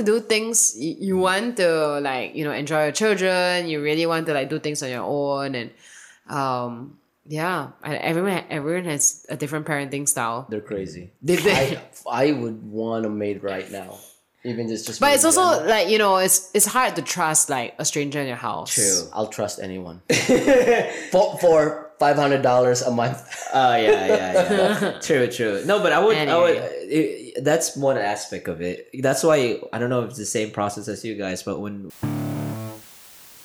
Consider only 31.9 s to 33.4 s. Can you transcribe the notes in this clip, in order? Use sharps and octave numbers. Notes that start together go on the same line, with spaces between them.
A2 D3
A2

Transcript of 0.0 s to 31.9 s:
to do things, you, you want to like you know enjoy your children. You really want to like do things on your own, and um, yeah, everyone everyone has a different parenting style. They're crazy. They? I, I would want a maid right now. Even just just. But it's also like you know, it's it's hard to trust like a stranger in your house. True. I'll trust anyone. for for five hundred dollars a month. Oh yeah, yeah, yeah. true, true. No, but I would, I would. It, that's one aspect of it. That's why I don't know if it's the same process as you guys, but when